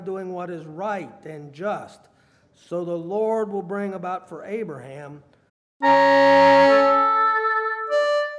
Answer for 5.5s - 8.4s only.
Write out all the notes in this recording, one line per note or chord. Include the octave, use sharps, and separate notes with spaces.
C#4 A#5
A4
D5